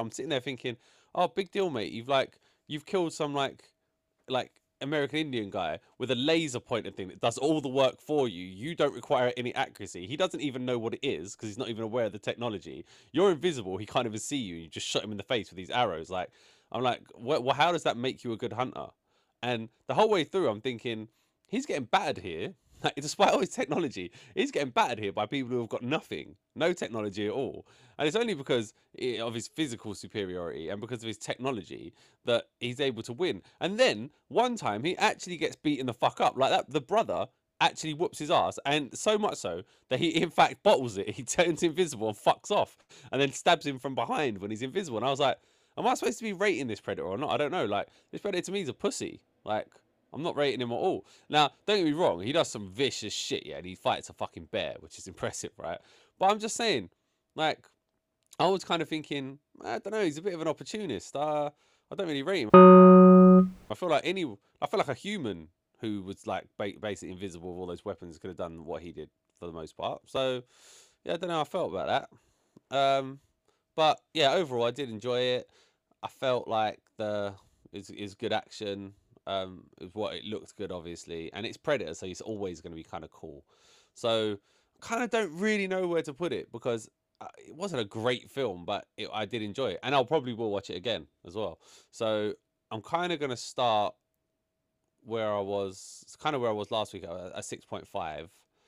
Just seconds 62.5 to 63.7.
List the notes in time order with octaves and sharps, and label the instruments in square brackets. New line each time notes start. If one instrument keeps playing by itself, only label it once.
[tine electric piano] F#3 D#6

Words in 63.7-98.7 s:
I feel like any, I feel like a human who was like basically invisible with all those weapons could have done what he did for the most part. So, yeah, I don't know how I felt about that. Um, but yeah, overall, I did enjoy it. I felt like the is is good action. Um, is what it looked good, obviously, and it's Predator, so it's always going to be kind of cool. So, kind of don't really know where to put it because uh, it wasn't a great film, but it, I did enjoy it, and I'll probably will watch it again as well. So, I'm kind of going to start where I was, kind of where I was last week, a six point five,